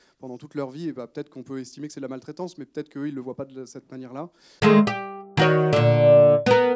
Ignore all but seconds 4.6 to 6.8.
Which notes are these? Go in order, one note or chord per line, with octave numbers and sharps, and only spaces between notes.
D#3 G#3 A3
G4
D#3 F#4 C#5
A#2 D3
B3 A#4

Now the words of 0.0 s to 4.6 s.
pendant toute leur vie, et bah, peut-être qu'on peut estimer que c'est de la maltraitance, mais peut-être qu'eux, ils ne le voient pas de cette manière-là.